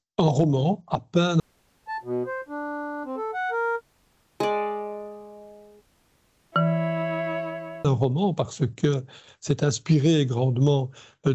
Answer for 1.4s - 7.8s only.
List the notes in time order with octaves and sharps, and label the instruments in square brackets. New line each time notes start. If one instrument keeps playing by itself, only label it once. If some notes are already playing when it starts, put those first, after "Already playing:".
[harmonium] A5
B2
C5
D4
C4
A4
F#5
A#4
[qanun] G#3 D5
[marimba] E3 [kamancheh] E4 C#5